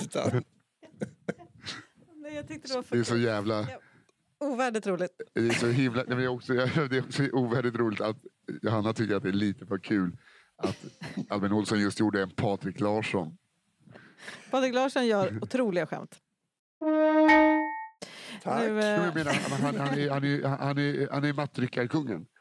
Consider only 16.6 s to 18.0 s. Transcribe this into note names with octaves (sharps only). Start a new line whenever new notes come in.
D#4
A5 A#6 C#7